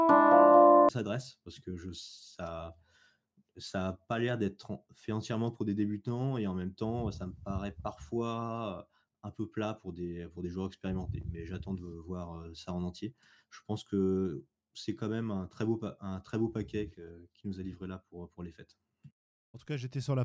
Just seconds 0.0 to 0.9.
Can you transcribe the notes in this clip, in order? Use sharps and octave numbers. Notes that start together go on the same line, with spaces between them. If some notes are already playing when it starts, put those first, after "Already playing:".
Already playing: E4
G#3 D4
F3
F3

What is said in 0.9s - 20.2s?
s'adresse, parce que je, ça ça n'a pas l'air d'être fait entièrement pour des débutants, et en même temps, ça me paraît parfois un peu plat pour des, pour des joueurs expérimentés. Mais j'attends de voir euh, ça en entier. Je pense que c'est quand même un très beau, un très beau paquet que- qui nous a livré là pour, pour les fêtes. En tout cas, j'étais sur la